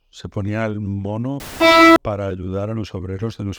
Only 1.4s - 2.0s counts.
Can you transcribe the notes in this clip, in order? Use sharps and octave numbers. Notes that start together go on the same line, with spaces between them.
E4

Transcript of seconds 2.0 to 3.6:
para ayudar a los obreros de los